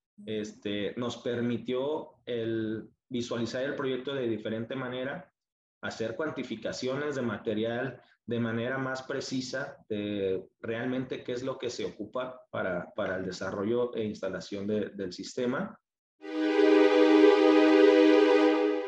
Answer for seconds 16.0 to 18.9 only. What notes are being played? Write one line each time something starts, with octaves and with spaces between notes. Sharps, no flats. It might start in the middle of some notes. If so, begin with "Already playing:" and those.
D#4 G4 G#4 B4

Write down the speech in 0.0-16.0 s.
este, nos permitió el visualizar el proyecto de diferente manera, hacer cuantificaciones de material de manera más precisa de realmente qué es lo que se ocupa para, para el desarrollo e instalación de, del sistema